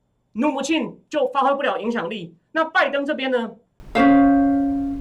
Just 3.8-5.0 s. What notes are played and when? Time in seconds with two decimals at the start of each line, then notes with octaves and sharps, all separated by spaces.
3.95 C#4 D4 C5 F5